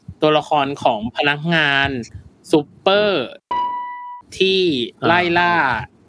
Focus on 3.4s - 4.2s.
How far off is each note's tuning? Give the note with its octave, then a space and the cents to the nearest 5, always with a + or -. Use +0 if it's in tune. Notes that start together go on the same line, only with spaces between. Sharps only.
B5 -15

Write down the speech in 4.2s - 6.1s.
ที่ไล่ล่า